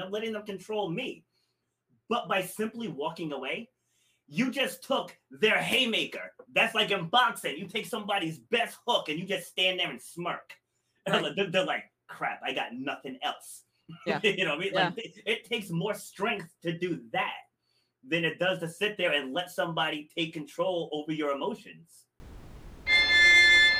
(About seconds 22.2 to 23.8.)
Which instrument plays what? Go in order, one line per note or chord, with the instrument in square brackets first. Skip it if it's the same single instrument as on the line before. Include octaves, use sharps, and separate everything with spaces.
[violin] A6 C7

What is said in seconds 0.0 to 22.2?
I'm letting them control me. But by simply walking away, you just took their haymaker. That's like in boxing. You take somebody's best hook and you just stand there and smirk. Right. They're, they're, like, crap, I got nothing else. Yeah. you know, what I mean? yeah. like, it, it takes more strength to do that than it does to sit there and let somebody take control over your emotions.